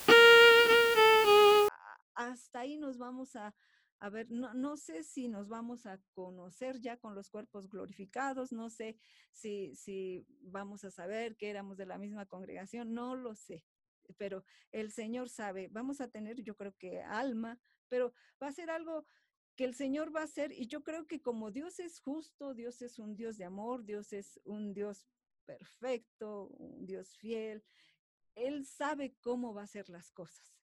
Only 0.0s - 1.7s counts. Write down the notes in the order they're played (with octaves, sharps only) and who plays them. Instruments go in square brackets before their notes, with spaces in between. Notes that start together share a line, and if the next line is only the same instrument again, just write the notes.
[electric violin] A#4
A#4
A4
G#4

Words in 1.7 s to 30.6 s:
hasta ahí nos vamos a, a ver, no, no, sé si nos vamos a conocer ya con los cuerpos glorificados, no sé si, si vamos a saber que éramos de la misma congregación, no lo sé, pero el Señor sabe, vamos a tener yo creo que alma, pero va a ser algo que el Señor va a hacer y yo creo que como Dios es justo, Dios es un Dios de amor, Dios es un Dios perfecto, un Dios fiel. Él sabe cómo va a ser las cosas.